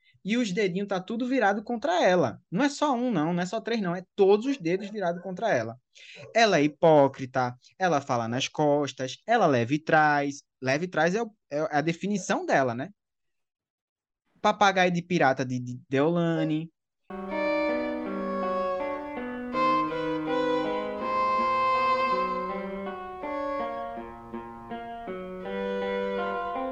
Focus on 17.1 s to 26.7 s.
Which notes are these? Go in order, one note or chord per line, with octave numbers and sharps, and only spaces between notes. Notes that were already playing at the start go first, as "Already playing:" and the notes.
Already playing: G3 F#4
D#4 D5
B3
G3 C#5
F#4
D4
B3
D#3 C5
D#3 B4
C4 B4
G#3
A#2 C5
A#2
B3
F#3
G3
F#4
D4 C#5
A#3
A#2
A#2
A#3
F#3
G3 B4
G3
F4
C4